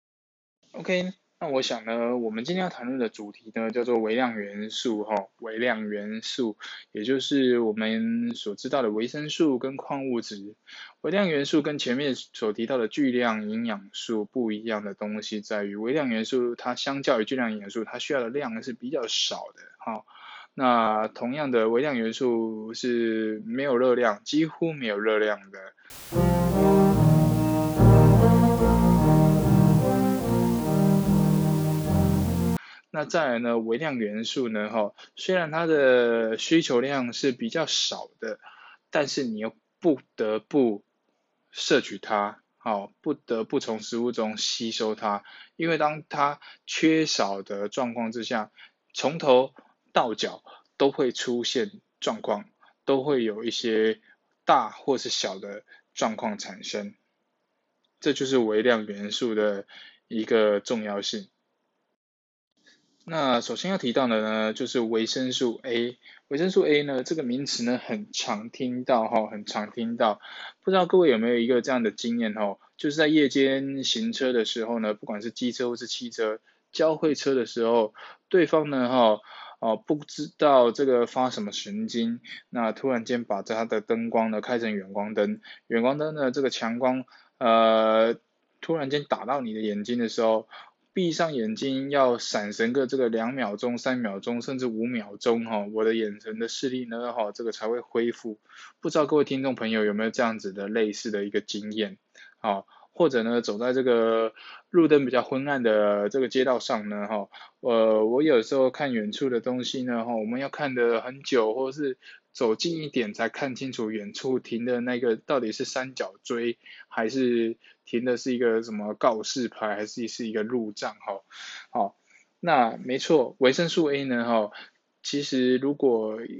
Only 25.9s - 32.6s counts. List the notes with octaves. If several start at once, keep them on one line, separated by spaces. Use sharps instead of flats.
C2 C3 F3
D#3 G3
A#1 A#2 D#3
D#3
A#1 A#2 D#3 G3
F3 A#3
A#1 A#2 F3 A#3
D#3 G3
C2 A#2 D#3 G3
G3 C4
A#1 A#2 F3 A#3
D#3 G3
G1 G2 D#3 G3
F1 F2 C3 D#3 G3
F3 A#3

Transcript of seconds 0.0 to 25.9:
OK。那我想呢，我们今天要谈论的主题呢，叫做微量元素哈，微量元素，也就是我们所知道的维生素跟矿物质。微量元素跟前面所提到的巨量营养素不一样的东西，在于微量元素它相较于巨量营养素，它需要的量是比较少的哈。那同样的，微量元素是没有热量，几乎没有热量的。